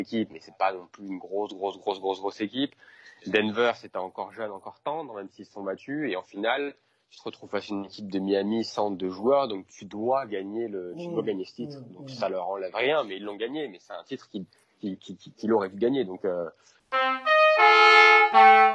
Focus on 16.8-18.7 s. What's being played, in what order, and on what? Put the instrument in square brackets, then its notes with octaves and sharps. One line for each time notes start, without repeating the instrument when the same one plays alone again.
[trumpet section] C4
D#5
[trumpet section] F4 G#4 A4 [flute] G#5
[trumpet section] A3 [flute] G5